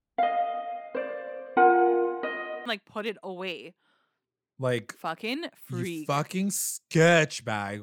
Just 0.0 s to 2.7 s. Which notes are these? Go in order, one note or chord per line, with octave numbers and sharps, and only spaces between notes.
D#5 F5
C5 D5
F4 A#4 F#5 G#5
D#5